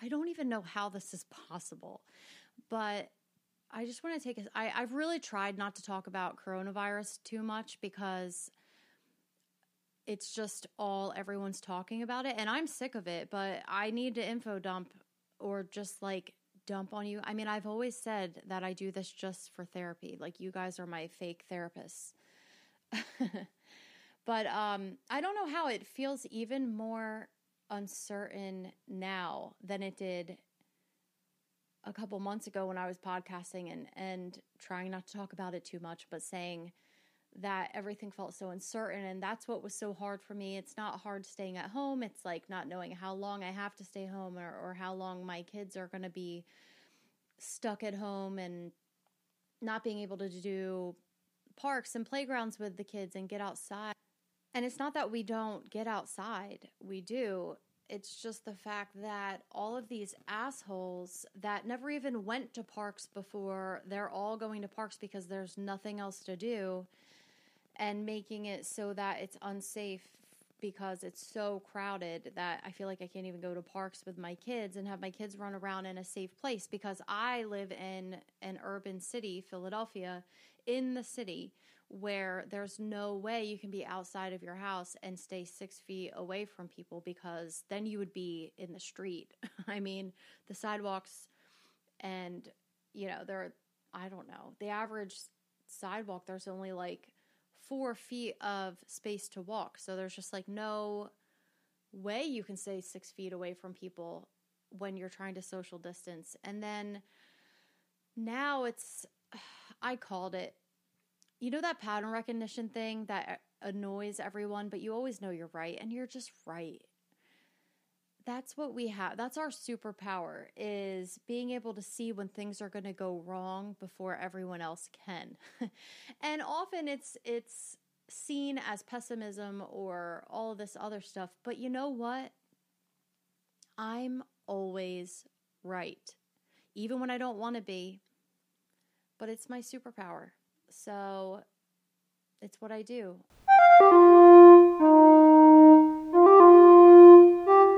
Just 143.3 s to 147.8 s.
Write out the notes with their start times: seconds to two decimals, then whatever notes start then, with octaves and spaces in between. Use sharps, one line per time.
143.48 G5
143.59 F5
143.70 F5
143.80 G4
143.92 F4
144.80 D#4
146.13 F4
146.26 G4
146.40 F4
147.46 G4